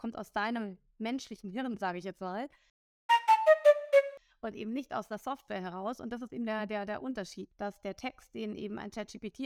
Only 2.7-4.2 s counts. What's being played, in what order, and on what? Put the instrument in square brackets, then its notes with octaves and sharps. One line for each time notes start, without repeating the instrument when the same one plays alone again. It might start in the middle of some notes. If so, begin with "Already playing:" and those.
[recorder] A#5
A5
D#5
D5
C#5